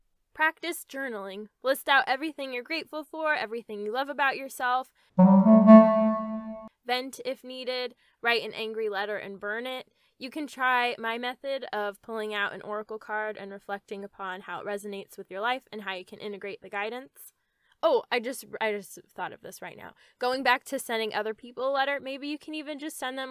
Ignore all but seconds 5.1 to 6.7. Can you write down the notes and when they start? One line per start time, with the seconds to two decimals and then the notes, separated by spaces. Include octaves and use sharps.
5.19 F#3
5.22 G3
5.44 A3
5.65 A3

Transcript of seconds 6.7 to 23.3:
vent if needed, write an angry letter and burn it. You can try my method of pulling out an oracle card and reflecting upon how it resonates with your life and how you can integrate the guidance. Oh, I just I just thought of this right now. Going back to sending other people a letter, maybe you can even just send them